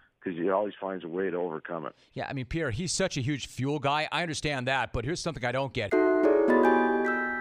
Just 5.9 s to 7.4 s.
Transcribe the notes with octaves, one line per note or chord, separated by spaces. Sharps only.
D#4 F#4 A4 E5 F#6 C7
E4 G#4 A4 C#5 D5
B3 F#4 D#5 B5 A6
G4 G#5 G6
E6 G6 B6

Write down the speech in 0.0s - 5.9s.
because he always finds a way to overcome it. Yeah, I mean, Pierre, he's such a huge fuel guy. I understand that, but here's something I don't get.